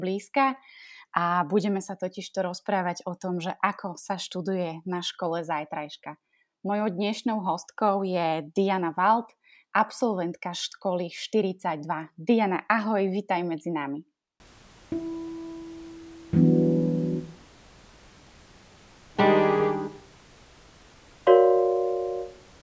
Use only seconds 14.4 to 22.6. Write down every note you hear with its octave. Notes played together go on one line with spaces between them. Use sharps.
E4
E3 F#3 G3 B3 D4
D#3 G3 G#3 D4 G4 G#4
F#4 A#4 C#5 D5 F5 C6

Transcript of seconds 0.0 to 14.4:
blízka a budeme sa totiž to rozprávať o tom, že ako sa študuje na škole zajtrajška. Mojou dnešnou hostkou je Diana Wald, absolventka školy 42. Diana, ahoj, vítaj medzi nami.